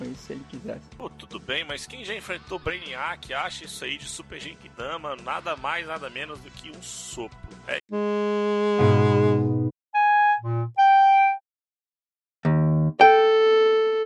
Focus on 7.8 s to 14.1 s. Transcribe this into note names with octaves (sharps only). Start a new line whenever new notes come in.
G#3
G#2 B2 B3
G#5
A#2
G5
D#2
A4 G5